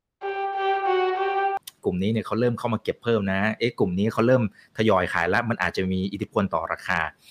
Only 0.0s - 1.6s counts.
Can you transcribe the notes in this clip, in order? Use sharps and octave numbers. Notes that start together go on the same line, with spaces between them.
G4
G4
F#4
G4